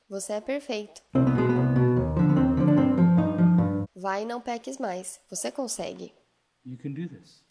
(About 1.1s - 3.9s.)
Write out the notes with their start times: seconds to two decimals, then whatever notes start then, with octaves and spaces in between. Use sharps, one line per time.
1.15 C2 C4
1.27 B3
1.35 B2 G#3
1.49 B3
1.56 C2
1.76 B2
1.96 D#2
2.17 D3 F3
2.29 B3
2.36 D#2 C4
2.57 D3 F3
2.68 D4
2.77 G2 C4
2.98 F3
3.17 G2 D#4
3.38 F3
3.58 G2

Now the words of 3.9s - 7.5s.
Vai e não peques mais. Você consegue. You can do this.